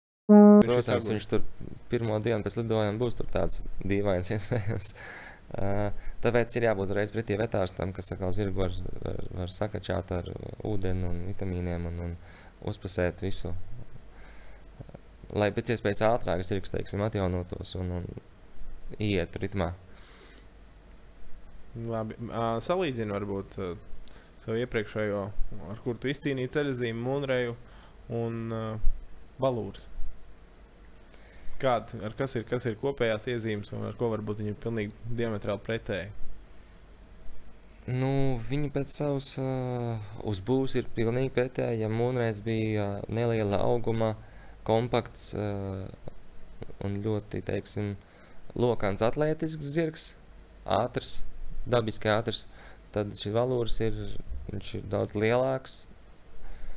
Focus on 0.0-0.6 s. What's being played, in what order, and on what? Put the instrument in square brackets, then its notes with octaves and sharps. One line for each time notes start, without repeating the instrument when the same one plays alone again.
[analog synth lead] G#3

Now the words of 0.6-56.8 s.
protams, viņš, viņš tur pirmo dienu pēc lidojuma būs tāds dīvains iespējams. Uh, tāpēc ir jābūt uzreiz pretī vetārstam, kas atkal zirgu var, var, var sakačāt ar ūdeni un vitamīniem un, un uzpasēt visu. Lai pēc iespējas ātrāk zirgs, teiksim, atjaunotos un, un ietu ritmā. Labi, uh, salīdzinu varbūt uh, savu iepriekšējo, ar kuru tu izcīnīji ceļzīmi, Mūnreju un uh, Balūrs. Kāda, kas, ir, kas ir kopējās iezīmes un ar ko varbūt viņi ir pilnīgi diametrāli pretēji? Nu, viņi pēc savas uh, uzbūves ir pilnīgi pretēji. Ja Mūnreiz bija uh, neliela auguma, kompakts uh, un ļoti, teiksim, lokāns atletisks zirgs, ātrs, dabiski ātrs, tad šis valūrs ir, ir daudz lielāks,